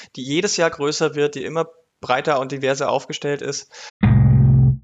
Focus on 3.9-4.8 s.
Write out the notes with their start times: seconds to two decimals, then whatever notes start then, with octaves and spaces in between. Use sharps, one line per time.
4.03 F1 C2 A2 G#3